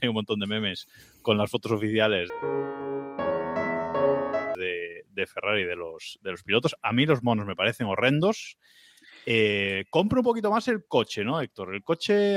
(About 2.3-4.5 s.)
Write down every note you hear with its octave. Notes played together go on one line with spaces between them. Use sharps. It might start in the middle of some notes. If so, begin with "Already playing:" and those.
Already playing: A#4
C#3
C#3
E2 C#5
E2 E5
C#3 C#5
E5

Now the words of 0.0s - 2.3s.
un montón de memes con las fotos oficiales